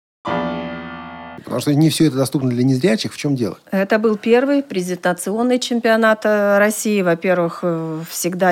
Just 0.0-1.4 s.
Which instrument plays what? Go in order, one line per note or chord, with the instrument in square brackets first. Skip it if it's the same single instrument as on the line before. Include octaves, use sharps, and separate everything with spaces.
[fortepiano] A#1 E2 D4 B5 D6